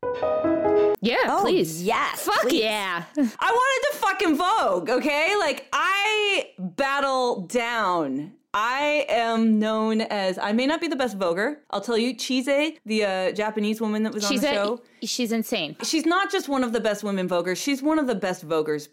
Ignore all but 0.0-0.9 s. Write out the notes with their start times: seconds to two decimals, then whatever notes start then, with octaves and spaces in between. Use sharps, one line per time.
0.03 B4
0.22 D#5
0.44 E4
0.64 G#4